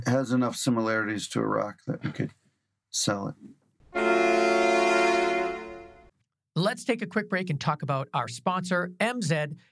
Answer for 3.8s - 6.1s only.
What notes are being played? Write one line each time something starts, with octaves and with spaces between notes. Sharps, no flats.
F#3 A3 C#4 F4